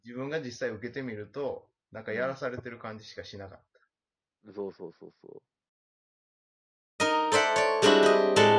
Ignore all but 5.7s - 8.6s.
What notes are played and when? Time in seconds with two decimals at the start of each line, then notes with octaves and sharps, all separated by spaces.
7.00 D#4 A#4 D#5
7.32 A4 C5 D5 E5 F#5
7.56 C#5 D5
7.82 G3 G#3 C4 D4 E4 F#4
8.03 G4 D#5
8.36 A2 G#3 A4 D5 F#5 A5